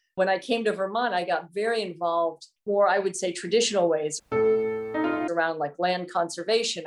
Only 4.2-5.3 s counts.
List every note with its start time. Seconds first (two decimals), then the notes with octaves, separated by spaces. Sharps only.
4.31 A2 A4
4.94 D#4
5.04 F4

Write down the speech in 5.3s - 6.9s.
around like land conservation.